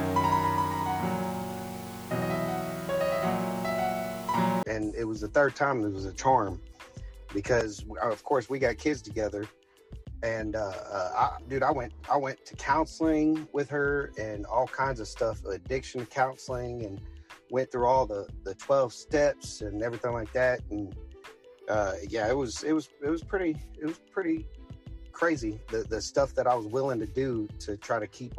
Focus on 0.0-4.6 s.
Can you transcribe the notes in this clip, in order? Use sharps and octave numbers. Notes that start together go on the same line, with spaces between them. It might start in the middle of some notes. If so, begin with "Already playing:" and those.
Already playing: F#2 D#3 F#3
B5
A#5
B5
B5
B5
A#5
F#5
A#2 F#3
E2 B2 F#3 D#5
D#5
E5
F#5
C#5
D#5
E5
A#2 F#3 F#5
E5
F#5
B5
A#2 F#3 A#5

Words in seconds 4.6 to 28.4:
and it was the third time it was a charm because of course we got kids together, and uh, uh I, dude, I went I went to counseling with her and all kinds of stuff, addiction counseling, and went through all the the twelve steps and everything like that, and uh, yeah, it was it was it was pretty it was pretty crazy the the stuff that I was willing to do to try to keep